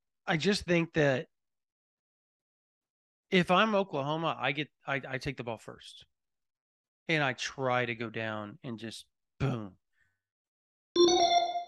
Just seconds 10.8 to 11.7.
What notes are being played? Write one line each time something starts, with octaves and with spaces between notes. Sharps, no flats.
F4
F#5
F5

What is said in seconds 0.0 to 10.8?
I just think that if I'm Oklahoma, I get I, I take the ball first. And I try to go down and just boom,